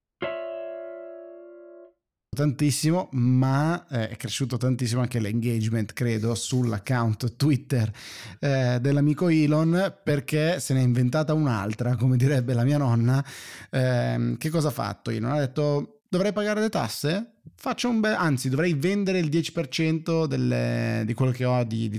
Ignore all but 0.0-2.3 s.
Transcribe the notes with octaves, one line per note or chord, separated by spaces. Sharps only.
F4 C#5 D5 E5